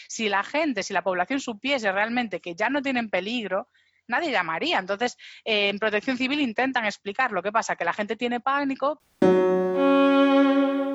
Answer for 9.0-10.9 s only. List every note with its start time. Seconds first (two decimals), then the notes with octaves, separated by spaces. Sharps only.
9.22 F#3
9.77 C#4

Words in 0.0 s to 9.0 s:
Si la gente, si la población supiese realmente que ya no tienen peligro, nadie llamaría. Entonces, eh, en protección civil intentan explicar lo que pasa, que la gente tiene pánico